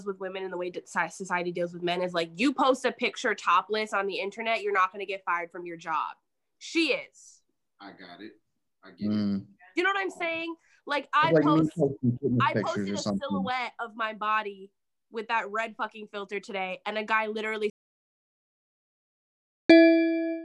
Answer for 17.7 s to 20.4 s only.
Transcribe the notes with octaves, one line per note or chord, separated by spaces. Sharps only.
E4 E5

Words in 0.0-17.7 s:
with women and the way society deals with men is like you post a picture topless on the internet, you're not going to get fired from your job. She is. I got it. I get mm. it. You know what I'm saying? Like I like post, I posted a silhouette of my body with that red fucking filter today, and a guy literally